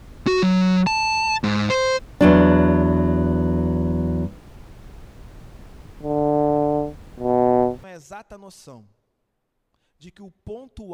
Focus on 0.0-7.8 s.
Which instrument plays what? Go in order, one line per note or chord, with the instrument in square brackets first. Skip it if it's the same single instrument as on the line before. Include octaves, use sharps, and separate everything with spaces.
[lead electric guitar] F#4
F#3
A5
G#2
C5
[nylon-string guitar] E2 F#3 D4
[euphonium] D3
B2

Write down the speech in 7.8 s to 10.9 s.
a exata noção de que o ponto